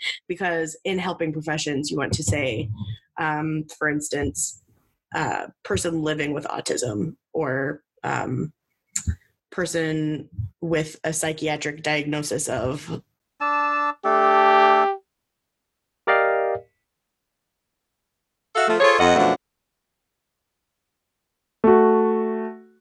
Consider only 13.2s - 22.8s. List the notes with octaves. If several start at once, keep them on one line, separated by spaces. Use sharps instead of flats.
D4 A5 E6
A3 D4 G4 A4
G4 A#4 D5 D#5 F5 G5
F#4 A4 E5 F5
F3 A3
F4 G#4 A4 C5 C#5
F2 D#5 F#5
F#2 B2 F3 A3 D4 F#5
A3 F#4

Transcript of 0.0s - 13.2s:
because in helping professions you want to say um, for instance uh, person living with autism or um, person with a psychiatric diagnosis of